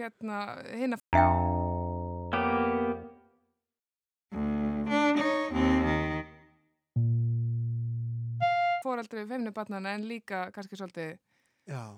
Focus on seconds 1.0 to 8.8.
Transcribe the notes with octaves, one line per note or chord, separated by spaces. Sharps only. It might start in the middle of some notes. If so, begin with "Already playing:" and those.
F2 D4 E5 G5 A#5
A#3 B3 G4 C#5
D2
D4
D#4 C#5
D#2 C4
D#3
A#2
F5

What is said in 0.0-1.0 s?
hérna hinna